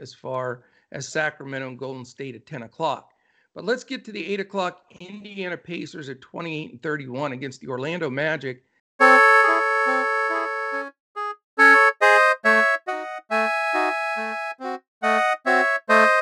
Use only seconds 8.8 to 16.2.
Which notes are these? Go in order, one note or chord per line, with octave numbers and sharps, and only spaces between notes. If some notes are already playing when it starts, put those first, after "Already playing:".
C4 A4 C#5
E4 G#4
C4
E4 G#4
C#4
G#4
C#4 A4 C#5
G#4 C5 D#5
A3 C#5 E5
D#4 F#4 D#5 F#5
A3 E5 G#5
D#4 F#4
A3
C4 F#4
A3 D#5 F#5
C4 F#4 C#5 E5
A3 C5 D#5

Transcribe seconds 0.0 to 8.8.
as far as Sacramento and Golden State at 10 o'clock. But let's get to the 8 o'clock Indiana Pacers at 28 and 31 against the Orlando Magic